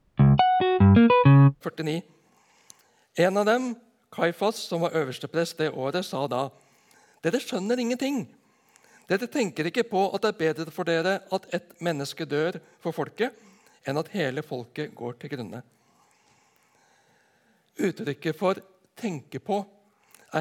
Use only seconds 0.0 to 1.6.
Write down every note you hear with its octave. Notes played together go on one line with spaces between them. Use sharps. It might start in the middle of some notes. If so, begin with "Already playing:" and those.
C#2
F#5
F#4
G2
A#3
B4
C#3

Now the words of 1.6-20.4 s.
49. En av dem, Kaifas, som var øversteprest det året, sa da.: Dere skjønner ingenting. Dere tenker ikke på at det er bedre for dere at ett menneske dør for folket, enn at hele folket går til grunne. Uttrykket for 'tenke på' er